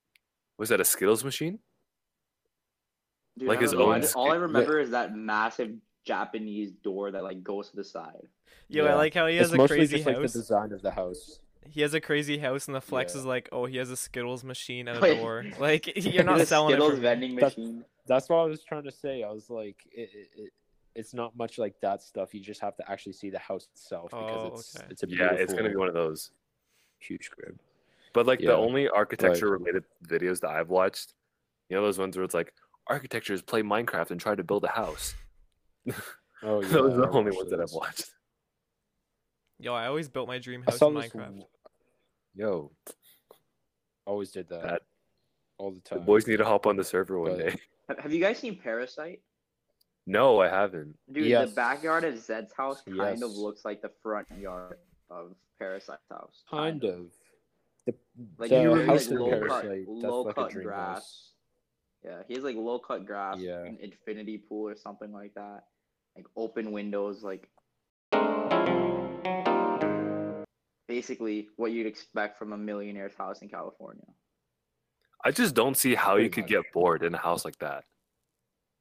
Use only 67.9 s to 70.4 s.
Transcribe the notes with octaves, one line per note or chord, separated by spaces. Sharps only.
G#3 A3 C4 D4 A#4
F3 G#3 C4 C#4 E4
C2 F3
F#3
G3 A#3 C4 D#4 F4
G#2 D#3